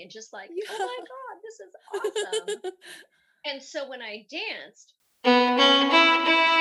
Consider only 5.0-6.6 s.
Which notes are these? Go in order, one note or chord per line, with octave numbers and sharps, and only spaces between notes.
B3
C#4
E4
E4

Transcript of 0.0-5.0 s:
and just like, yeah. oh my God, this is awesome. and so when I danced,